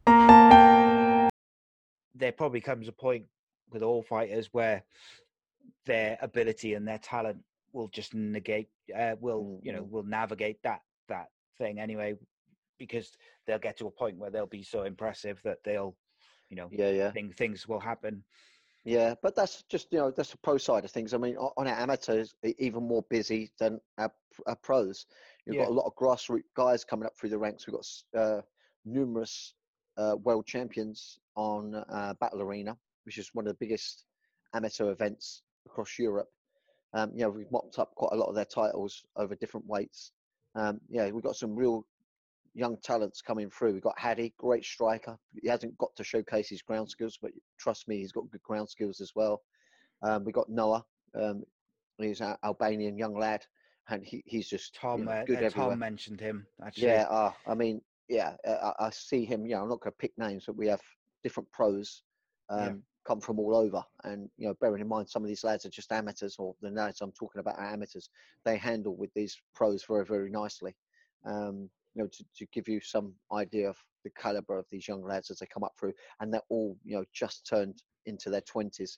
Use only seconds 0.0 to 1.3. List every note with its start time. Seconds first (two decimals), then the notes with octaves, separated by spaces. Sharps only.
0.07 A#3 A#5
0.29 A#3 A5
0.50 A#3 G5